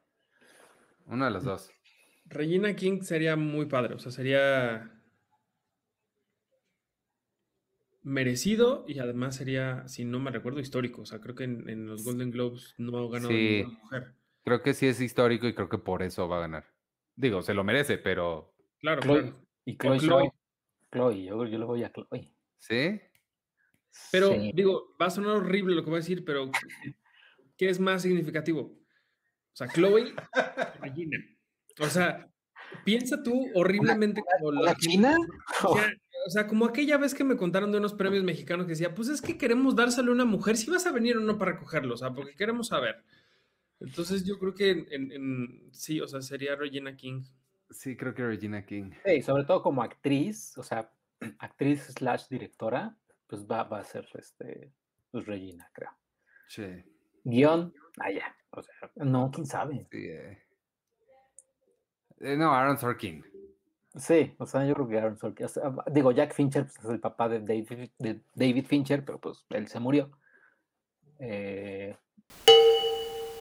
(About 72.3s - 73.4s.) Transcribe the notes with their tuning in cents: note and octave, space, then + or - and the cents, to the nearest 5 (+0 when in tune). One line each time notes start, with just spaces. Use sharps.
A#4 -40 G5 +0